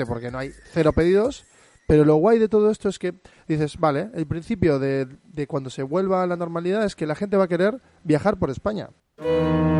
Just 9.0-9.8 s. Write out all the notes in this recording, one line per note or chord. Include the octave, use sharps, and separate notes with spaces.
E2 D#3 B4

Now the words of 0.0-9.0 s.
porque no hay cero pedidos, pero lo guay de todo esto es que dices, vale, el principio de, de cuando se vuelva a la normalidad es que la gente va a querer viajar por España.